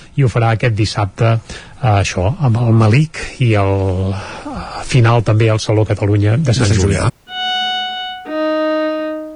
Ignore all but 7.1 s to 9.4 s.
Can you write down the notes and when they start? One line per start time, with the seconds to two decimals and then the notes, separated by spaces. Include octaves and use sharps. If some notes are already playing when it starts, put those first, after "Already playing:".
7.31 F#5
8.28 D#4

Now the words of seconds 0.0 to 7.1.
i ho farà aquest dissabte uh, això, amb el Malic i el uh, final també al Saló Catalunya de Sant, de Sant Julià.